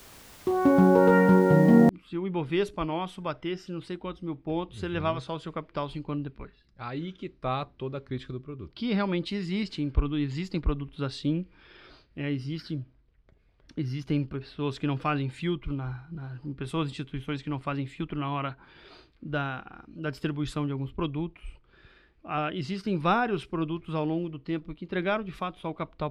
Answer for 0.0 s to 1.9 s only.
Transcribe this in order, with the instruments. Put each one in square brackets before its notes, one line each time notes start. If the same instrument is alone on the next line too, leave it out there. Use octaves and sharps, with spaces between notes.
[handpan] F#4
C#4
F#3
A#4
A#4
F#3
D#3
A#3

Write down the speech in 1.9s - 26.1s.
se o Ibovespa nosso batesse não sei quantos mil pontos, uhum. você levava só o seu capital cinco anos depois. Aí que tá toda a crítica do produto. Que realmente existe, em, existem produtos assim, é, existe, existem pessoas que não fazem filtro, na, na, pessoas, instituições que não fazem filtro na hora da, da distribuição de alguns produtos. Ah, existem vários produtos ao longo do tempo que entregaram de fato só o capital